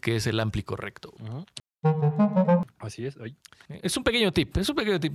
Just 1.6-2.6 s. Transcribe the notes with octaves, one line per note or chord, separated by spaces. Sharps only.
D#3
D3
G#3
F#3
F3